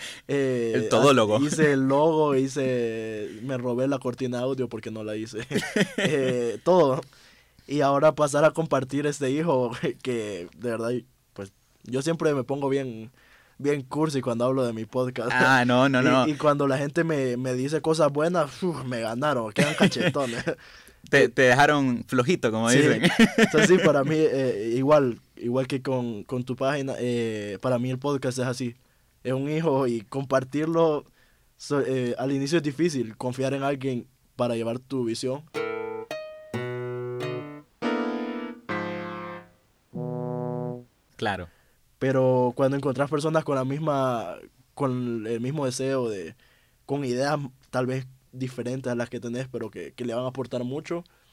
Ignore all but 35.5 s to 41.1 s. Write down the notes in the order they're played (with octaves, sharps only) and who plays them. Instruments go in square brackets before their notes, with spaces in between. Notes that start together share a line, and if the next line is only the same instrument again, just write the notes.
[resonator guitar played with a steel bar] A2 A4 A#4
D#5
[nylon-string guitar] B2
[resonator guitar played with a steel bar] D3 D#5
[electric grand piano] A#3 B3 D4 E4 A4 A#4
G#2 F3 C5 B6
[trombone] B2 [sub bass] D#3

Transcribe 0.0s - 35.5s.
eh, El todólogo. Hice el logo, hice, me robé la cortina de audio porque no la hice, eh, todo. Y ahora pasar a compartir este hijo, que de verdad, pues yo siempre me pongo bien, bien cursi cuando hablo de mi podcast. Ah, no, no, Y- no. Y, cuando la gente me, me dice cosas buenas, uf, me ganaron, quedan cachetones. Te, te dejaron flojito, como Sí. dicen. Entonces sí, para mí, eh, igual, igual que con, con tu página, eh, para mí el podcast es así. Es un hijo y compartirlo so- eh, al inicio es difícil, confiar en alguien para llevar tu visión.